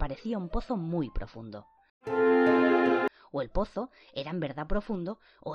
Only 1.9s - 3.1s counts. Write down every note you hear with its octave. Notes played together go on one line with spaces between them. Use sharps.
A3 C4 F4 G#4
D#4
B3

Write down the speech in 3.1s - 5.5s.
O el pozo era en verdad profundo, o